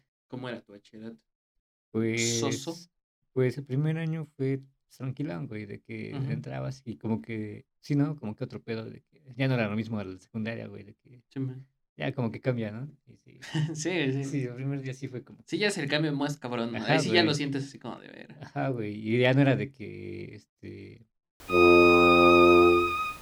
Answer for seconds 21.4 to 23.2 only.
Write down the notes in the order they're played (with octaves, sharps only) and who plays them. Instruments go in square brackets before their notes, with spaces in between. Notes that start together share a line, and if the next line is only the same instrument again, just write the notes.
[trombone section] F2 [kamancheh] D#6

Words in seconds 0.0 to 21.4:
¿Cómo era tu bachillerato? Pues, ¿Soso? pues el primer año fue tranquilón, güey, de que entrabas y como que, sí, ¿no? Como que otro pedo, de que ya no era lo mismo a la secundaria, güey, de que Sí, ya como que cambia, ¿no? Y sí, sí, sí. sí, el primer día sí fue como, Sí, ya es el cambio más cabrón. ¿no? Ajá, Ahí sí ya lo sientes así como de ver. ajá, güey, y ya no era de que, este,